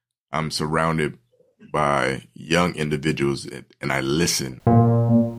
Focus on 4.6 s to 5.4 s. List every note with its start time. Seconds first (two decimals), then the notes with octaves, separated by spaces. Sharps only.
4.67 A#2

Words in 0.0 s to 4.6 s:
I'm surrounded by young individuals and I listen.